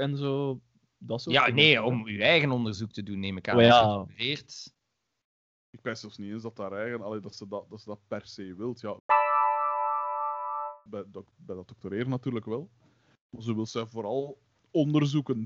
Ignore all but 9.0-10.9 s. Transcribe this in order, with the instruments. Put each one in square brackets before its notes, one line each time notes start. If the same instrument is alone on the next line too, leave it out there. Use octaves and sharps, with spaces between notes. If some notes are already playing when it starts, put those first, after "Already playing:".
[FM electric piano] D5 A5 B5 D6 E6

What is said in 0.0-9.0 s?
en zo. Dat soort Ja, dingen. nee, om uw eigen onderzoek te doen, neem ik aan. Oh, ja. Als je studeert. Ik weet zelfs niet eens dat, daar eigen, allee, dat, ze dat, dat ze dat per se wilt. Ja,